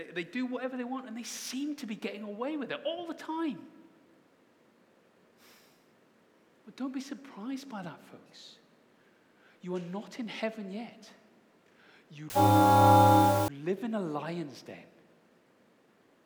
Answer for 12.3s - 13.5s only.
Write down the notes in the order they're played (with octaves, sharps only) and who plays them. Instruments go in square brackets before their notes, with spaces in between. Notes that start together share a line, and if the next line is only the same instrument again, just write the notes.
[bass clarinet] G#2 [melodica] G3 C#4